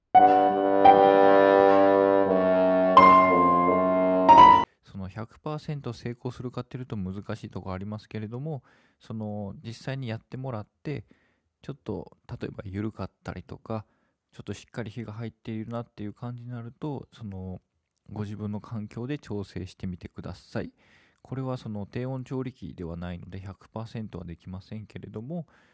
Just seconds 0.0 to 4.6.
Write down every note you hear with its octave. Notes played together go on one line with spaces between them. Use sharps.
G2 F#5
G2
G5
F#2
F#2 C6
F2
F#2
A#5
B5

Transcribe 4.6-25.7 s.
その100%成功するかっていうと難しいとこありますけれども その実際にやってもらってちょっと例えば緩かったりとかちょっとしっかり火が入っているなっていう感じになるとそのご自分の環境で調整してみてください これはその低温調理器ではないので100%はできませんけれども